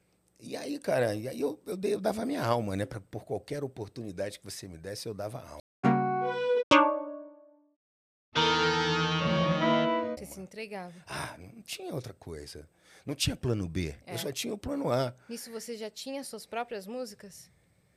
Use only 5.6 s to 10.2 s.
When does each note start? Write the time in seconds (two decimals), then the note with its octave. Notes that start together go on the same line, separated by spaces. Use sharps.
5.84 C#3 G3 A#3 F#4
6.23 B4
6.71 D4 D#4 C#5
8.36 E2 D#3 E3 A4 A#4
9.20 D2 F3 C#5
9.61 A#3 D#4 E4 B4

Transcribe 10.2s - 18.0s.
Você se entregava. Ah, não tinha outra coisa. Não tinha plano B. É. Eu só tinha o plano A. Nisso você já tinha suas próprias músicas?